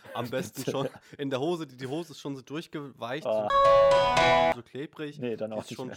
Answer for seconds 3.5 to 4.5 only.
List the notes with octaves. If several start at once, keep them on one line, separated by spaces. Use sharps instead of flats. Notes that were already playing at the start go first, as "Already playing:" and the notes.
Already playing: C#5
E3
B3
E3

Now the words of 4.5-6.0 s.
so, klebrig. Nee, dann auch ist schon mehr.